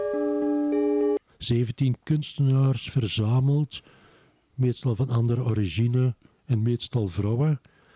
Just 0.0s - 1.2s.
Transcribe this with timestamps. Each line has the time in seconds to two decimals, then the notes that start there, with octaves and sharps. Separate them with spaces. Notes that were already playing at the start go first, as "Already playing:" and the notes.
Already playing: G#4 D5
0.13 D4
0.42 D4
0.72 G#4
1.01 G#4